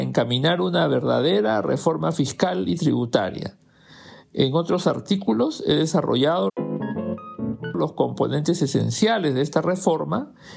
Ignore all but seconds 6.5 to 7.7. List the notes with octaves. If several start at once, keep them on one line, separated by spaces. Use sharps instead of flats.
D#3 G#3 C4 F4 B4
C3 G#3 A3 C#4 A#5 G#6
G2 F3 A3 F4 C5 C#5
D#6
D2 G2 A#2 A3 B3 C#4
B2 E3 A4 F#6